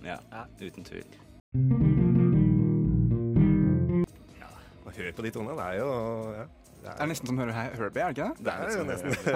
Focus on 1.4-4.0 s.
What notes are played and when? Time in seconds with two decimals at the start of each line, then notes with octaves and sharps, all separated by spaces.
1.54 C3
1.71 A#3
1.80 C2 D#3 G3
1.97 F3 A#3
2.06 C3
2.15 F3 A#3
2.32 A#1 D#3 G3
2.58 A#2
2.85 A#1
3.11 A#2
3.36 G1 D#3 G3
3.62 F2 C3
3.89 F3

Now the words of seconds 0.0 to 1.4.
Ja, Ja. uten tvil.